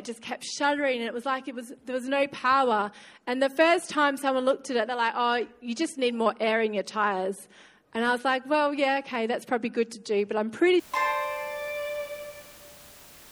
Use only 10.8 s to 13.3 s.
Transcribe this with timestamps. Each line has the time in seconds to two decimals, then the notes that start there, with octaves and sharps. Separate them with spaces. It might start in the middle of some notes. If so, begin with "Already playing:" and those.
10.94 C5 D5 A5 C6